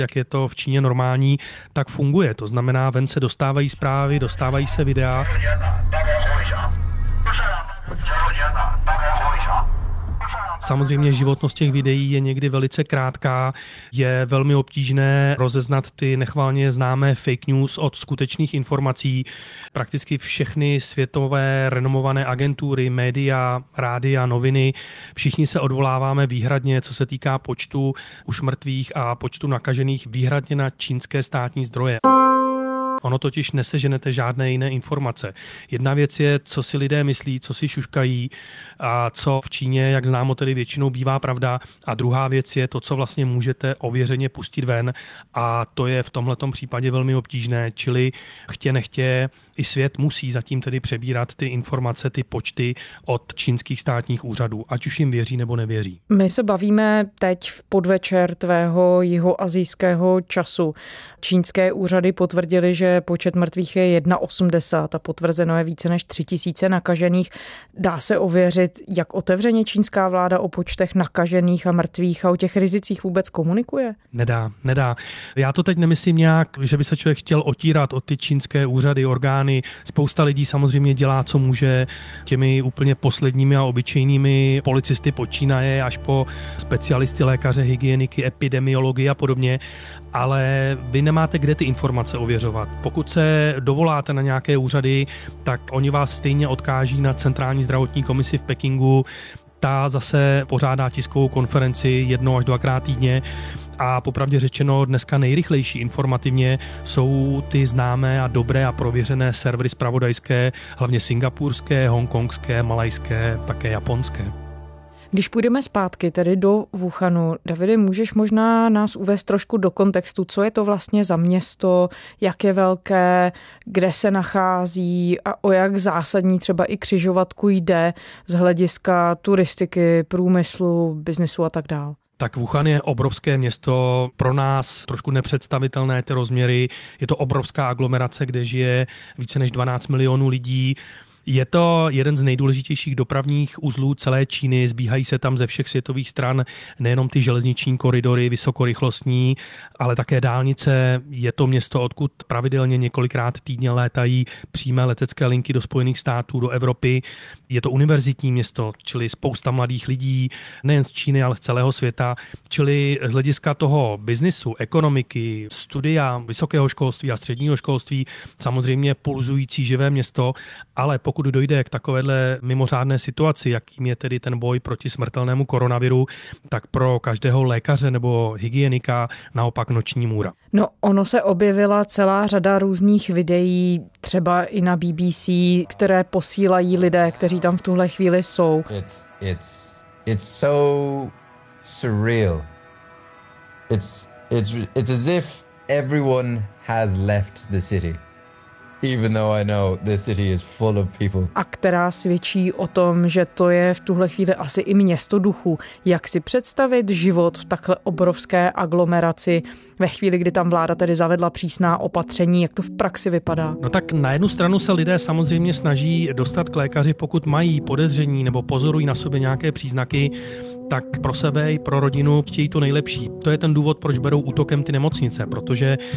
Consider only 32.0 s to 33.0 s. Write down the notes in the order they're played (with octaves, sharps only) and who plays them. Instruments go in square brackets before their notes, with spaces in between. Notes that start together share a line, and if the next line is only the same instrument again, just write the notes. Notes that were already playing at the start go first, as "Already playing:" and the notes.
[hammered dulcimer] C4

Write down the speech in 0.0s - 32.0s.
jak je to v Číně normální, tak funguje. To znamená, ven se dostávají zprávy, dostávají se videa. Samozřejmě životnost těch videí je někdy velice krátká, je velmi obtížné rozeznat ty nechvalně známé fake news od skutečných informací. Prakticky všechny světové renomované agentury, média, rádia, noviny, všichni se odvoláváme výhradně, co se týká počtu už mrtvých a počtu nakažených výhradně na čínské státní zdroje.